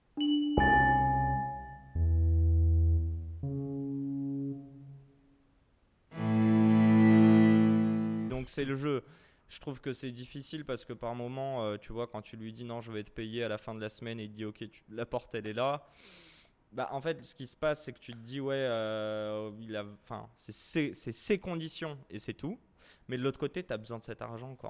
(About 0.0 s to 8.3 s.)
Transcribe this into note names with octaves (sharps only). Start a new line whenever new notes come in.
D4 F#7
C2 C#3 G#5 A6
E2
C#3
A2 E3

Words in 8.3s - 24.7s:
donc c'est le jeu. Je trouve que c'est difficile parce que par moment, euh, tu vois, quand tu lui dis non, je vais te payer à la fin de la semaine et il te dit ok, tu- la porte elle est là. Bah, en fait, ce qui se passe, c'est que tu te dis ouais, euh, il a, enfin, c'est ses, c'est ses conditions et c'est tout. Mais de l'autre côté, tu as besoin de cet argent. Quoi.